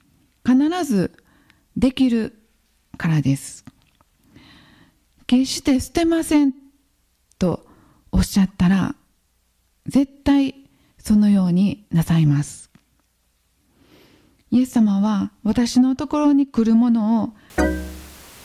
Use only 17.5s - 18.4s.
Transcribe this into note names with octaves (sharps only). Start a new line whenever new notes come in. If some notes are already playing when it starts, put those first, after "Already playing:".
C#2 F#3 D#4 B4 B5 G6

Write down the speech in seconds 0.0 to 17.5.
必ずできるからです。決して捨てませんとおっしゃったら、絶対そのようになさいます。イエス様は私のところに来るものを